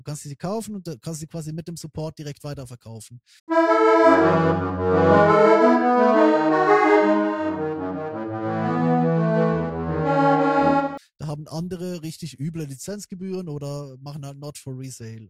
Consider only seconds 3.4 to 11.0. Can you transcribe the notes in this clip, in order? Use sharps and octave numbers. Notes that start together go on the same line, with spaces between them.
E4
A4
E4
F#2
E3
F#2
F#2
F#2
E3
G#3
A4
E4
B3
B3
A3
D#4
D#3
F#4
G#4
D#4
G#3
D#4
F#2
D#3
F#2
D#3
A2
A2
E3
B3
E3
E3
A3
E3
E2
E2
D#3
C#4
D#3
C#4
E2